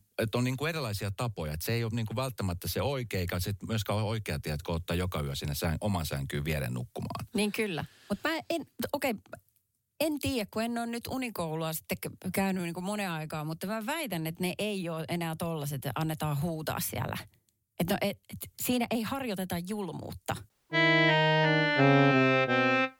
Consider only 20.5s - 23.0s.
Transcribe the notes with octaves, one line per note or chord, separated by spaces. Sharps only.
D#3 E4 E5
D#4 D#5
D4 D5
C#3 C4 C5
C3
B2 C4 C5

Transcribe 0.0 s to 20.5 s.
et on niinku erilaisia tapoja. Että se ei ole niinku välttämättä se oikea, eikä sit myöskään ole oikea tie, että ottaa joka yö sinne sään, oman sänkyyn vieren nukkumaan. niin kyllä. Mutta mä en, okei, en tiedä, kun en ole nyt unikoulua sitten käynyt niin kuin monen aikaa, mutta mä väitän, että ne ei ole enää tollaset, että annetaan huutaa siellä. Että no, et, et, siinä ei harjoiteta julmuutta.